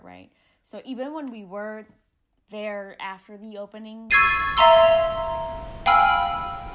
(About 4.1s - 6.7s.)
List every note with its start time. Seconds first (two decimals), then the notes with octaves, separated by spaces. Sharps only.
4.11 C#6 E6 G#6 A6 C7 D#7
4.57 E5 F5 A#5 C6 E6
5.86 F5 G5 G#5 B5 E6 F6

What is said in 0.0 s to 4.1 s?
right? So even when we were there after the opening